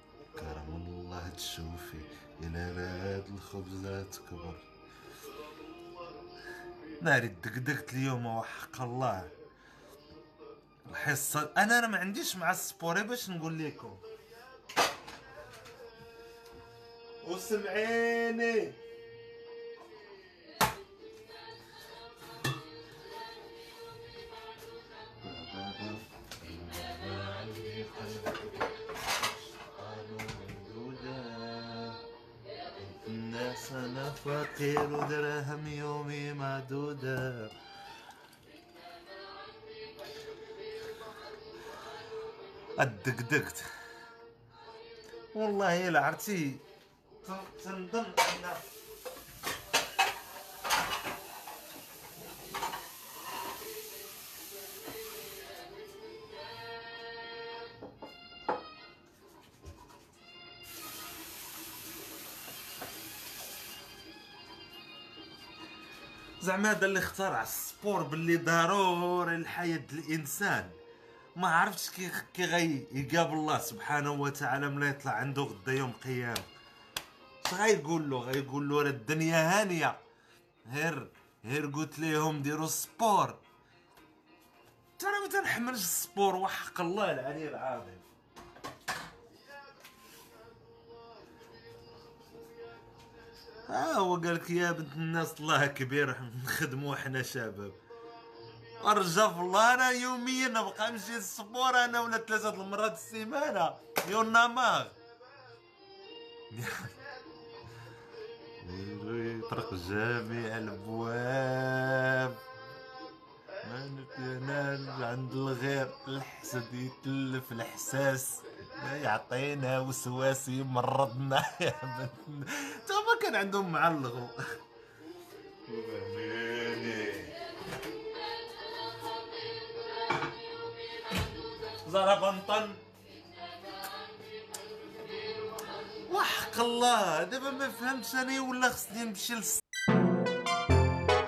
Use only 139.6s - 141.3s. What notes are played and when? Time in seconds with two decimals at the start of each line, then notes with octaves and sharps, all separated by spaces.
139.73 G6 B6
139.88 C3 F3 F#3 A3 B3
140.26 B4
140.46 F5 C6 D6
140.69 F2 C3 A5 D7
141.08 G#4 A4 B4 D#5 F#5 C#6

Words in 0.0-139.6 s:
كرم الله تشوفي إلا راد الخبزة تكبر. ناري دقدقت اليوم وحق الله. الحصة أنا أنا ما عنديش مع السبوري باش نقول لكم. وسمعيني. الناس أنا فقير ودراهم يومي معدودة الدقدقت. والله إلا عرفتي تنظن ان زعما هذا اللي اخترع السبور باللي ضروري لحياة الإنسان. ما عرفتش كي كي غي يقابل الله سبحانه وتعالى ملي يطلع عنده غدا يوم قيامة. غايقول له؟ غايقول له راه الدنيا هانية. غير غير قلت ليهم ديروا ال sport. ترى ما تنحملش ال sport وحق الله العلي العظيم. ها هو قال لك يا بنت الناس الله كبير نخدموا حنا شباب. ارجع في الله أنا يوميا نبقى نمشي للسبور أنا ولا ثلاثة المرات السيمانة. يونا ماغ يطرق جميع الأبواب. ما نتنال عند الغير الحسد يتلف الحساس يعطينا وسواس يمرضنا. يا بنت ما كان عندهم معلق. زربنطن وحق الله. دابا ما فهمتش أنا ولا خصني نمشي